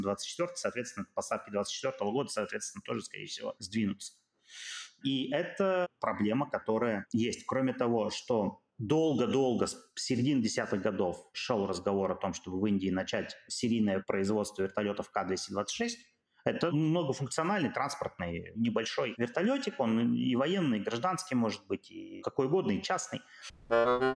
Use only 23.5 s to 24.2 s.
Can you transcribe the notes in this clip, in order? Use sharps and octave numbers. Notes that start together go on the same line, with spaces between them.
A#2
B2
C3